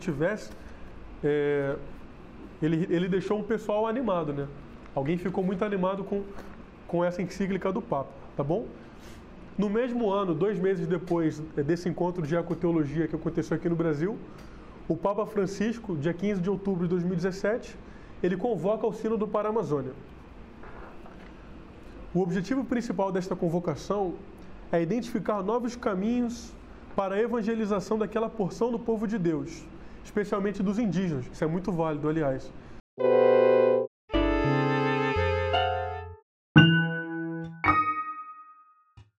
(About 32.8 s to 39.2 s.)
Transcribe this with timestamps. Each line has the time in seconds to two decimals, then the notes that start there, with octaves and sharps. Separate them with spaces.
33.00 B2 F#4 G4 A4 B4 C5
34.14 G1 D4 E4 G#4 A4 D5
34.44 C#3 C4
35.16 F2 C5
35.53 F5 F#5
36.56 E3 F#6 F7
37.64 D#6 A#6 C#7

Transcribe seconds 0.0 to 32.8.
tivesse, é, ele, ele deixou um pessoal animado, né? Alguém ficou muito animado com, com essa encíclica do Papa, tá bom? No mesmo ano, dois meses depois desse encontro de ecoteologia que aconteceu aqui no Brasil, o Papa Francisco, dia 15 de outubro de 2017, ele convoca o Sínodo para a Amazônia. O objetivo principal desta convocação é identificar novos caminhos para a evangelização daquela porção do povo de Deus, especialmente dos indígenas, isso é muito válido, aliás,